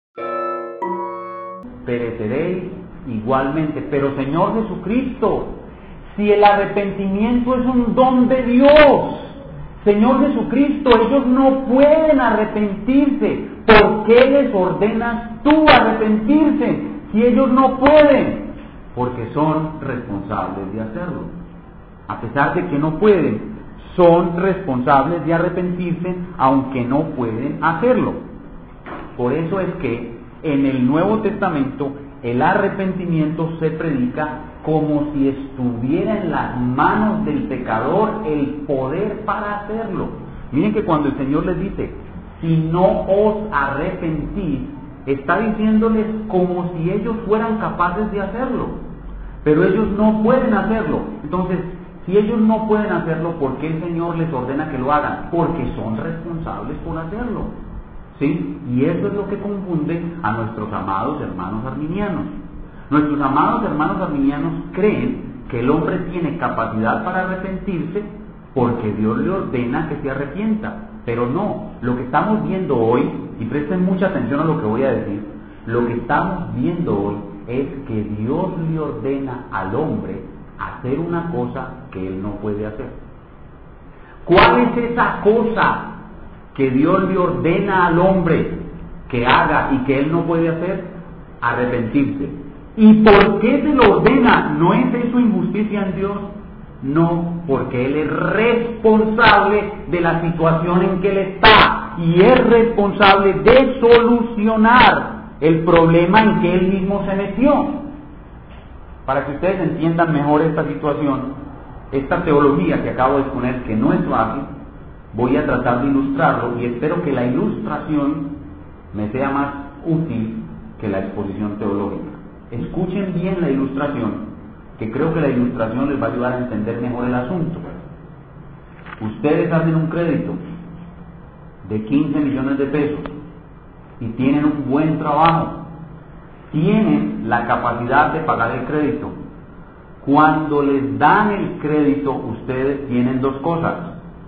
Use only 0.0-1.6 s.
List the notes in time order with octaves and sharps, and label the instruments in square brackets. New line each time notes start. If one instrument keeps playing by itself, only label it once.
[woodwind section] E3 B3 F4 [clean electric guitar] A#4 C#5 D5 [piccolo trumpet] E6
[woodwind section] A#2 F#3 [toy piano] F4 [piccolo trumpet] C#6